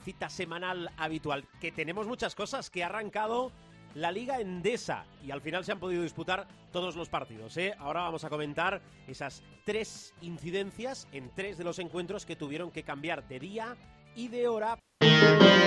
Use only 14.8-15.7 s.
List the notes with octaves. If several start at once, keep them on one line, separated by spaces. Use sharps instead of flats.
D#3 A3
G#3
F3 G3